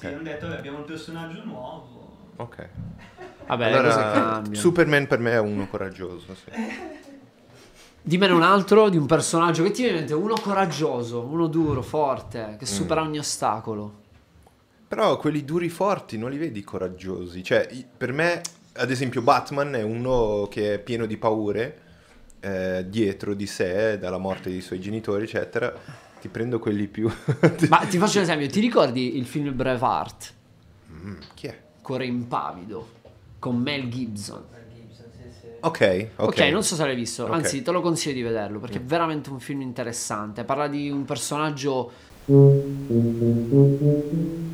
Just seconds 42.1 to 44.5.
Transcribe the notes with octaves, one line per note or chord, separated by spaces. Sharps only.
C#3
A#2
A#2
C#3
D3
E3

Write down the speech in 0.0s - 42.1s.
sì, hanno detto "Vabbè, abbiamo un personaggio nuovo. Ok. Vabbè, allora. Superman per me è uno coraggioso. sì. Dimmene un altro di un personaggio che ti viene in mente, uno coraggioso, uno duro, forte, che supera ogni ostacolo. Però quelli duri forti non li vedi coraggiosi. Cioè, per me, ad esempio, Batman è uno che è pieno di paure eh, dietro di sé, dalla morte dei suoi genitori, eccetera. Ti prendo quelli più... Ma ti faccio un esempio, ti ricordi il film Braveheart? Mm, Chi è? Cuore impavido, con Mel Gibson. Ok, ok. Ok, non so se l'hai visto, Ok. anzi te lo consiglio di vederlo perché è veramente un film interessante. Parla di un personaggio